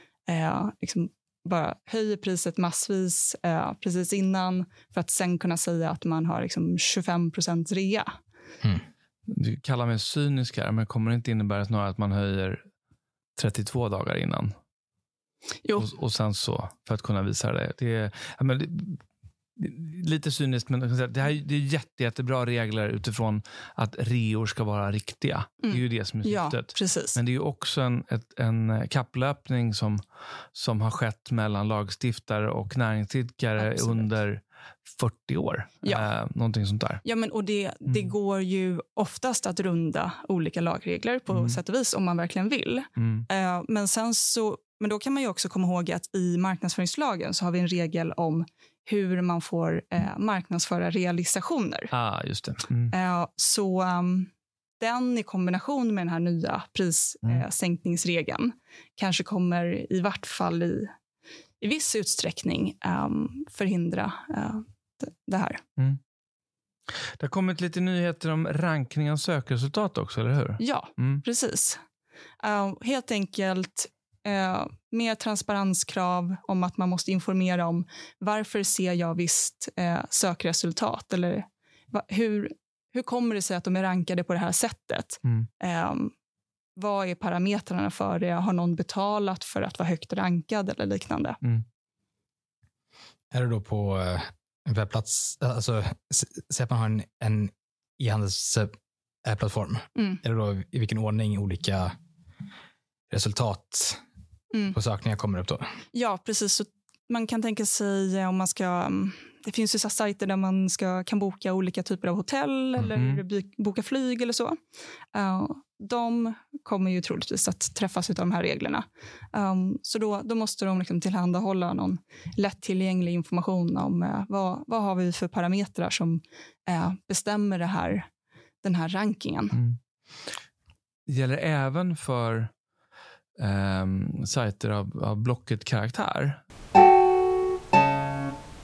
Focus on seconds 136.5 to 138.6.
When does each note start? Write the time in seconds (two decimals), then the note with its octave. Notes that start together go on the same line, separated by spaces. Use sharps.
136.75 F#4 A4 F#5 G5 A5
137.73 C#3 C#4 D#5 A5